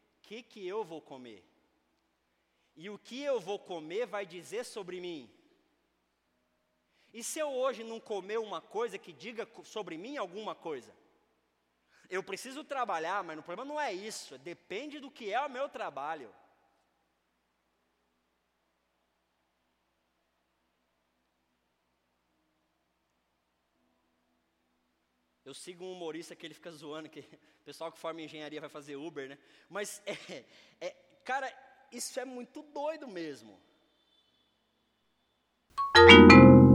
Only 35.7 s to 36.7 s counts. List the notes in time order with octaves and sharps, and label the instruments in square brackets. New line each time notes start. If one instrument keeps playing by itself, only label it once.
[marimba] C#6
F2 F4 A#4 A5 D#6
G3 G#3 A#3 B3 D#4 F#4
C3 G#3 C4 E4 C5